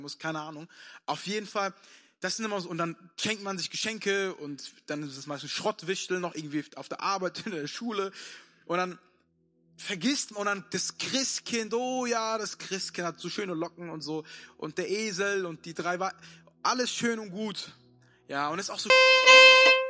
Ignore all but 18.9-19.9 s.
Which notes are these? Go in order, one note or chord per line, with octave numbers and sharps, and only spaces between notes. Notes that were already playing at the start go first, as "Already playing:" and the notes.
Already playing: C5
C5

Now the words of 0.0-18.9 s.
muss, keine Ahnung. Auf jeden Fall, das sind immer so, und dann schenkt man sich Geschenke und dann ist es meistens Schrottwichtel noch irgendwie auf der Arbeit, in der Schule. Und dann vergisst man dann das Christkind, oh ja, das Christkind hat so schöne Locken und so und der Esel und die drei, alles schön und gut. Ja, und ist auch so